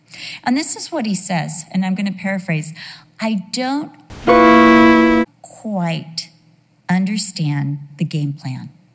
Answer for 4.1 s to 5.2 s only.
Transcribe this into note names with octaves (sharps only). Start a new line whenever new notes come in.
A#3 E4 F4 B4 C#6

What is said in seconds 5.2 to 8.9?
quite understand the game plan.